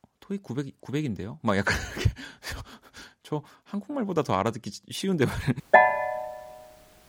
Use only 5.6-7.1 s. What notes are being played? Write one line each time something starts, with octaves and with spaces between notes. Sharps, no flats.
D5 D#5 F#5 A5 B5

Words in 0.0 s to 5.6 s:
토익 900 900인데요. 막 약간 저 한국말보다 더 알아듣기 쉬운데